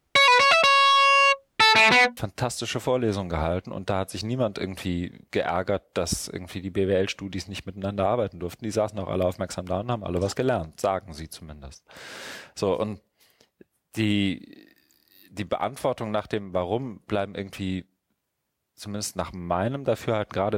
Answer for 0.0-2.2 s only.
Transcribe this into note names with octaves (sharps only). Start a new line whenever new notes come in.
C#5
B4
C#5
E5
C#5
A4
A3
B3